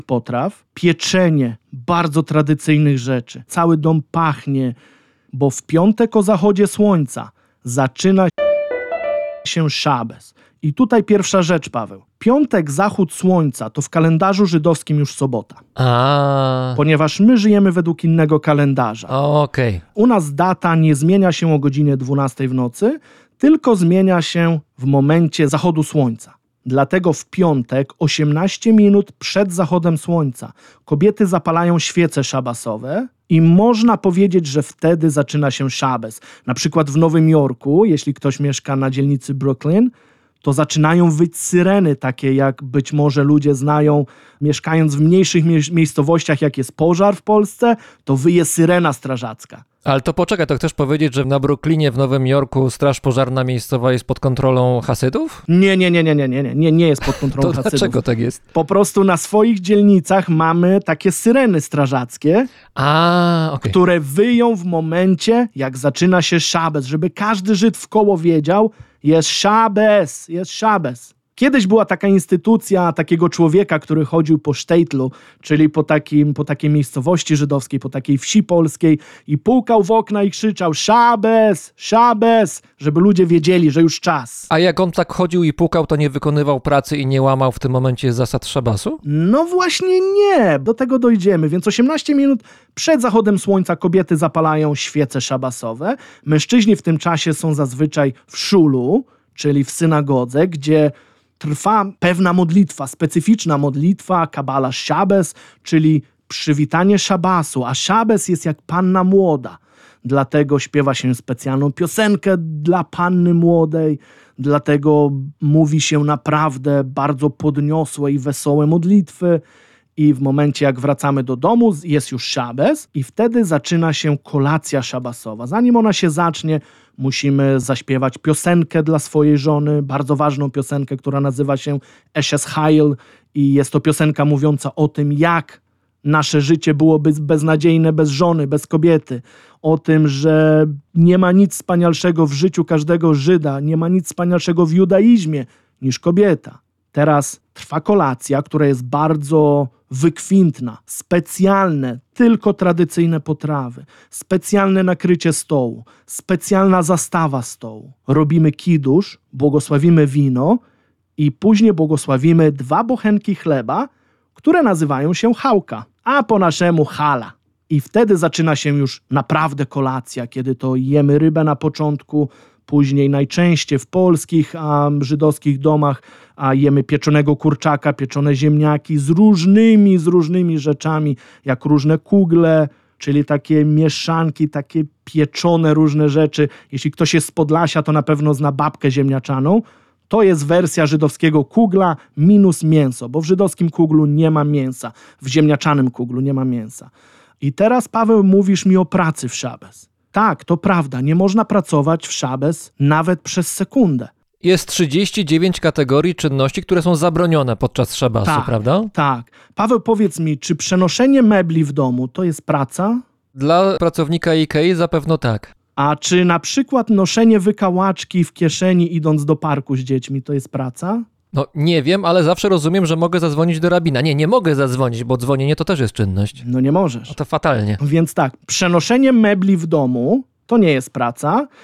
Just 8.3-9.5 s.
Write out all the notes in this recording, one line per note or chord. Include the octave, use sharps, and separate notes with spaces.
D5
B4
E5
D5